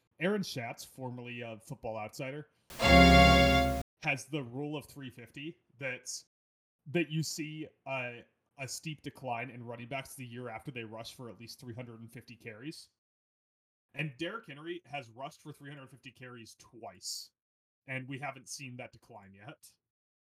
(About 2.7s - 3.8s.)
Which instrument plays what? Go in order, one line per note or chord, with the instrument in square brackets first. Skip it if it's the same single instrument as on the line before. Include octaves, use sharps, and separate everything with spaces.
[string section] C#2 C3 F3 C#5 F5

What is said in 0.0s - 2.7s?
Aaron Schatz, formerly of Football Outsider,